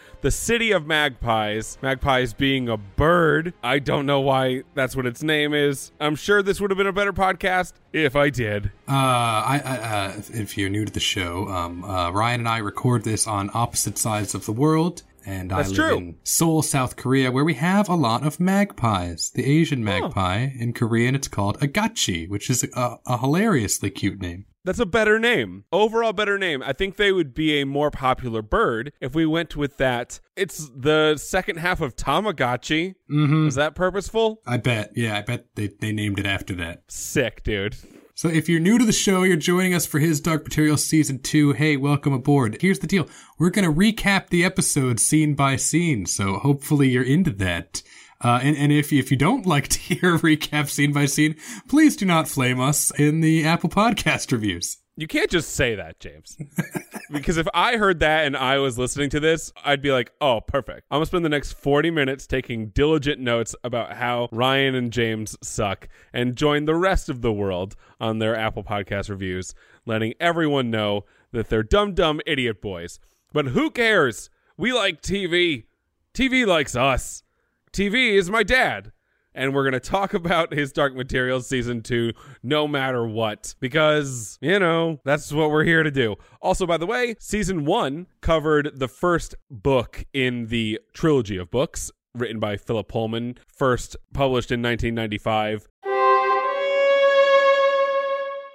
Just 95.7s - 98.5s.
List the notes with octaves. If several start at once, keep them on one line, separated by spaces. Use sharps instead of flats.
G4 C5
C#5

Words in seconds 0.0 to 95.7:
The City of Magpies. Magpies being a bird. I don't know why that's what its name is. I'm sure this would have been a better podcast if I did. Uh, I, I, uh, if you're new to the show, um, uh, Ryan and I record this on opposite sides of the world, and I live true. in Seoul, South Korea, where we have a lot of magpies. The Asian magpie in Korean, it's called agachi, which is a, a hilariously cute name. That's a better name. Overall, better name. I think they would be a more popular bird if we went with that. It's the second half of Tamagotchi. Mm-hmm. Is that purposeful? I bet, yeah, I bet they, they named it after that. Sick, dude. So if you're new to the show, you're joining us for his Dark Materials season two. Hey, welcome aboard. Here's the deal. We're going to recap the episode scene by scene. So hopefully you're into that. Uh, and, and if, if you don't like to hear recap scene by scene, please do not flame us in the Apple podcast reviews. You can't just say that, James. because if I heard that and I was listening to this, I'd be like, oh, perfect. I'm going to spend the next 40 minutes taking diligent notes about how Ryan and James suck and join the rest of the world on their Apple Podcast reviews, letting everyone know that they're dumb, dumb idiot boys. But who cares? We like TV. TV likes us. TV is my dad and we're going to talk about his Dark Materials season two no matter what. Because, you know, that's what we're here to do. Also, by the way, season one covered the first book in the trilogy of books. Written by Philip Pullman, first published in 1995.